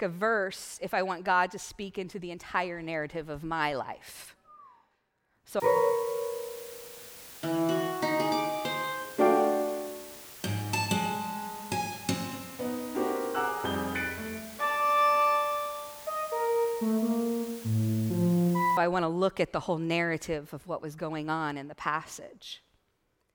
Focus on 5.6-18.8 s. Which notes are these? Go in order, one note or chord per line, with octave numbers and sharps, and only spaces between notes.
A#4 B4 C#5
E3
F#4
D#4
G#4
D6
C5
A3 D4 F#4 D5 F5 G5
G#2
A5
G#3
G#5
C4
B3 D#4
A#3 C4 D4 F#4 G4 A#4
G#4 F#5 A#5 D6 E6 F#6
F2 G3 D#4 G#4 G6 G7
F#6 A6 B6 C#7 D7
A3
D5 A5
D#5
A#4
A3
A#3
A2
F3
B5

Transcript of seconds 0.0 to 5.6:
a verse if I want God to speak into the entire narrative of my life. So